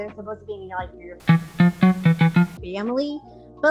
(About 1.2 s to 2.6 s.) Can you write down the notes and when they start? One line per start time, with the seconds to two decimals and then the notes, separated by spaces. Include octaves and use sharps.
1.29 E3
1.60 F3
1.83 F#3
2.05 E3
2.21 E3
2.36 F3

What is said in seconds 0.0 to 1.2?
they're supposed to be you know, like your